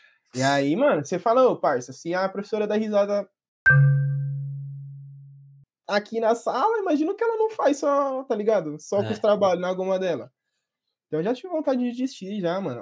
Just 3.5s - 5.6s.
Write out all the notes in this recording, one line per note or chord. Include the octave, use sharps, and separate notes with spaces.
C#3 G6